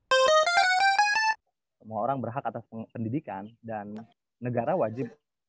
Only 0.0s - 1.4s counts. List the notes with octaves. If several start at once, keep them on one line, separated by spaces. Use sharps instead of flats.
C5
D#5
F5
G5
F#5
G5
G#5
A5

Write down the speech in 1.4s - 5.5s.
Semua orang berhak atas pendidikan dan negara wajib